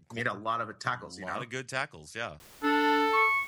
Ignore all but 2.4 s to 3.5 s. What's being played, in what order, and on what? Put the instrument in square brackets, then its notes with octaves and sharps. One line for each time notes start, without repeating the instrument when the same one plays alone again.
[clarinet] D4 [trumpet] A4
[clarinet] C#6